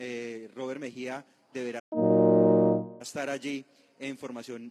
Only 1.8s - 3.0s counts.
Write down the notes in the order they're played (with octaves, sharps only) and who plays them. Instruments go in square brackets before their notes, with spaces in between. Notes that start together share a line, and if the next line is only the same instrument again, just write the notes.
[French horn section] A#2 F#3 A#3 D#4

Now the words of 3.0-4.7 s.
estar allí en formación